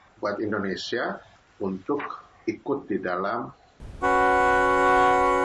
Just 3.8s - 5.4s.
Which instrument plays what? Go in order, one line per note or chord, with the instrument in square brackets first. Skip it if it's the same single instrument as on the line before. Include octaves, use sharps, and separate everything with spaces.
[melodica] C#4 F#4 B4 F#5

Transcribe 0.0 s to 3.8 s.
buat Indonesia untuk ikut di dalam